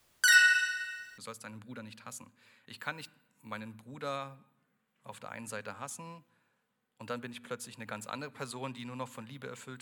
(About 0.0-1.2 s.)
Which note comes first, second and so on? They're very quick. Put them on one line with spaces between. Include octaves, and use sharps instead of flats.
F#6 A#6 E7